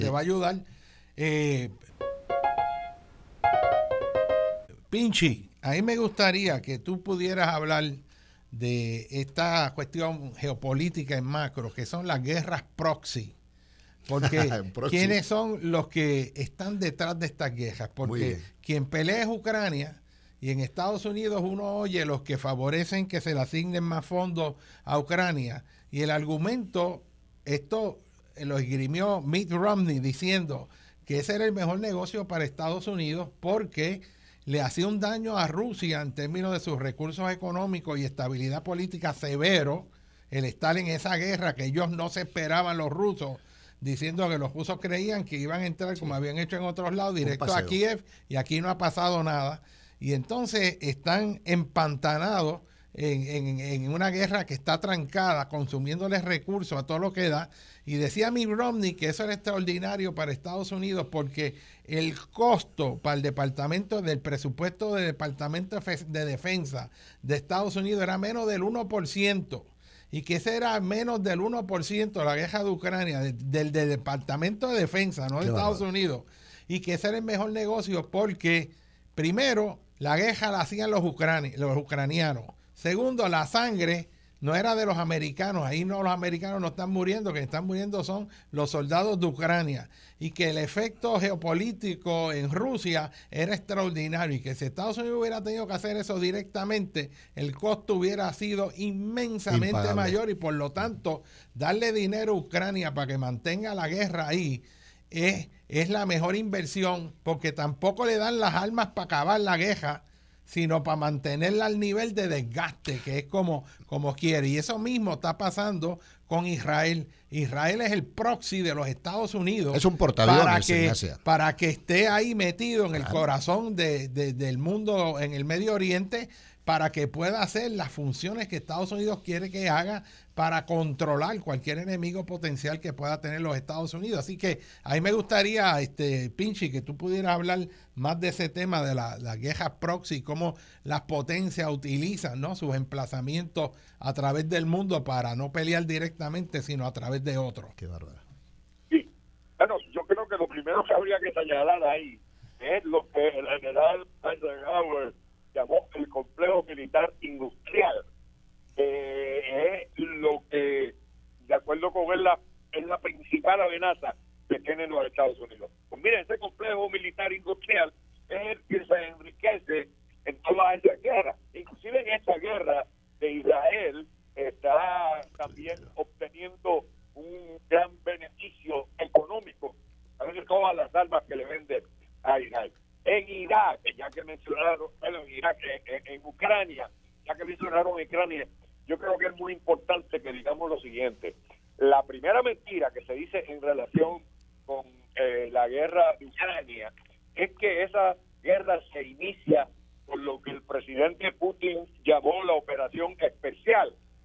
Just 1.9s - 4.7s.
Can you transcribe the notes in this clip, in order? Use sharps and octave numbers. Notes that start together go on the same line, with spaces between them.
C#5
C#5 F5
F5 G#5
F5 G#5
F5 G#5
D#5 F#5
C#5 F5
D#5 F#5
C5
C#5
C5 D#5
C5 D#5